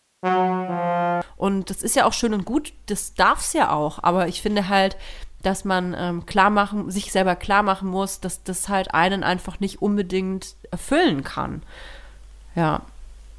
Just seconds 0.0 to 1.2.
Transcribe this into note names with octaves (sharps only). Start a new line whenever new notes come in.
F#3
F3